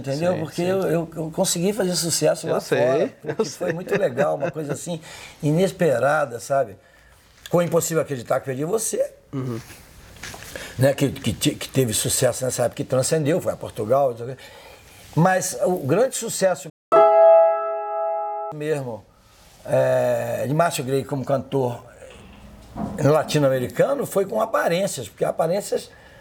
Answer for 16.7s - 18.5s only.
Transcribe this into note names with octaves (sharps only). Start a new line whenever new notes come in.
G#4 E5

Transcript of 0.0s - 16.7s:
entendeu? sim, porque sim. Eu, eu, eu consegui fazer sucesso Eu lá sei, fora. eu Porque foi sei. muito legal, uma coisa assim, inesperada, sabe? Foi impossível acreditar que perdi você. Uhum. Né? Que, que, que teve sucesso nessa época, que transcendeu, foi a Portugal. sei. Mas o grande sucesso